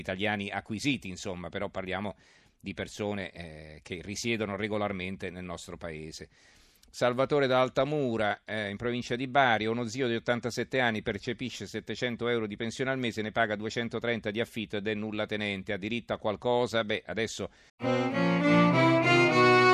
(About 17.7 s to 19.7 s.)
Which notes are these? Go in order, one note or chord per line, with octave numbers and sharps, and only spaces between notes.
B2 C4
A#2 F3 C#4
A#2 F3 D4
C3 E3 E4
C3 D#3 F4
B2 F#4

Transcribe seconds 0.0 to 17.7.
italiani acquisiti, insomma, però parliamo di persone eh, che risiedono regolarmente nel nostro paese. Salvatore da Altamura, eh, in provincia di Bari, uno zio di 87 anni percepisce 700 euro di pensione al mese, ne paga 230 di affitto ed è nulla tenente, ha diritto a qualcosa? Beh, adesso